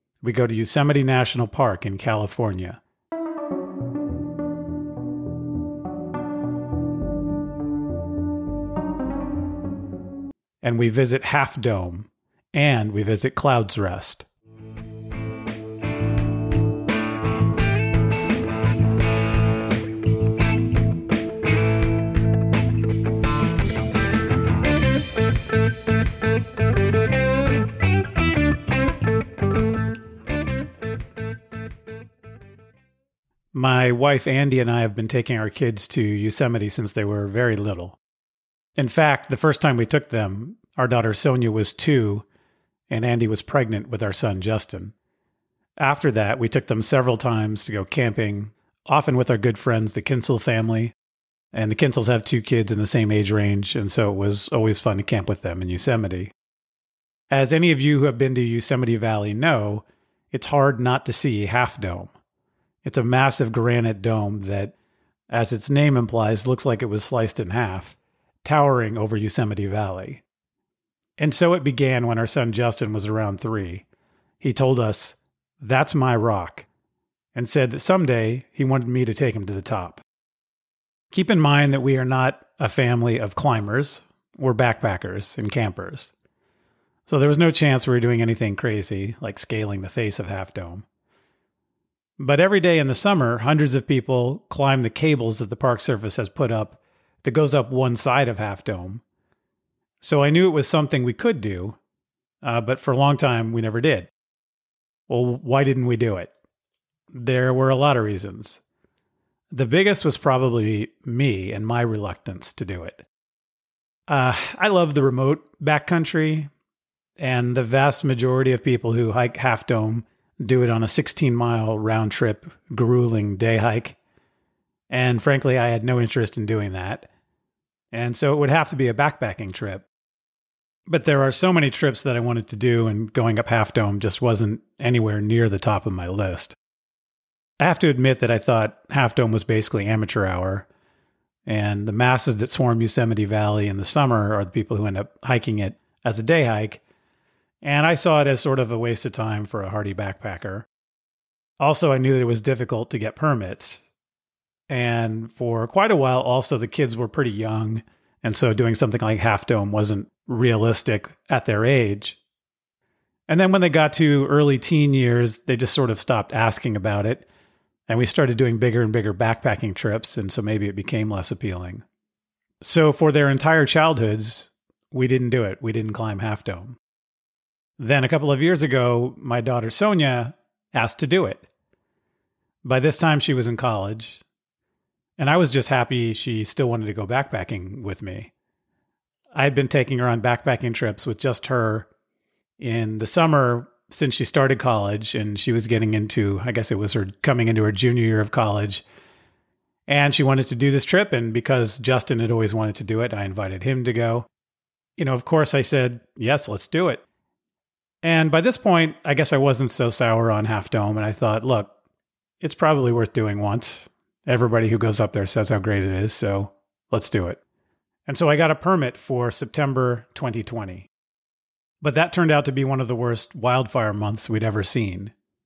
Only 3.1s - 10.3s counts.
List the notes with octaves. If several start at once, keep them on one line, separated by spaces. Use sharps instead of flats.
E4
D#4
D4
F#3 C#4
B2
D4
E2
B2 D4
E2
B2
E2
E2
F#3
B2 D4
B2
E2
G1
G1
D3
F2
F2
G1
F#3 D#4
C4
G1 C#4
D4
F2
G1 C#4
F#3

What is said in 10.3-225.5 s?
and we visit Half Dome, and we visit Clouds Rest. My wife Andy and I have been taking our kids to Yosemite since they were very little. In fact, the first time we took them, our daughter Sonia was two, and Andy was pregnant with our son Justin. After that, we took them several times to go camping, often with our good friends, the Kinsel family. And the Kinsels have two kids in the same age range, and so it was always fun to camp with them in Yosemite. As any of you who have been to Yosemite Valley know, it's hard not to see Half Dome. It's a massive granite dome that, as its name implies, looks like it was sliced in half, towering over Yosemite Valley. And so it began when our son Justin was around three. He told us, That's my rock, and said that someday he wanted me to take him to the top. Keep in mind that we are not a family of climbers, we're backpackers and campers. So there was no chance we were doing anything crazy, like scaling the face of Half Dome. But every day in the summer, hundreds of people climb the cables that the Park Service has put up that goes up one side of Half Dome. So I knew it was something we could do, uh, but for a long time we never did. Well, why didn't we do it? There were a lot of reasons. The biggest was probably me and my reluctance to do it. Uh, I love the remote backcountry, and the vast majority of people who hike Half Dome do it on a 16 mile round trip, grueling day hike. And frankly, I had no interest in doing that. And so it would have to be a backpacking trip. But there are so many trips that I wanted to do, and going up Half Dome just wasn't anywhere near the top of my list. I have to admit that I thought Half Dome was basically amateur hour, and the masses that swarm Yosemite Valley in the summer are the people who end up hiking it as a day hike, and I saw it as sort of a waste of time for a hardy backpacker. Also, I knew that it was difficult to get permits. And for quite a while, also, the kids were pretty young. And so doing something like Half Dome wasn't realistic at their age. And then when they got to early teen years, they just sort of stopped asking about it. And we started doing bigger and bigger backpacking trips. And so maybe it became less appealing. So for their entire childhoods, we didn't do it. We didn't climb Half Dome. Then a couple of years ago, my daughter Sonia asked to do it. By this time, she was in college, and I was just happy she still wanted to go backpacking with me. I'd been taking her on backpacking trips with just her in the summer since she started college, and she was getting into, I guess it was her coming into her junior year of college. And she wanted to do this trip. And because Justin had always wanted to do it, I invited him to go. You know, of course, I said, yes, let's do it. And by this point, I guess I wasn't so sour on Half Dome. And I thought, look, it's probably worth doing once. Everybody who goes up there says how great it is. So let's do it. And so I got a permit for September 2020. But that turned out to be one of the worst wildfire months we'd ever seen.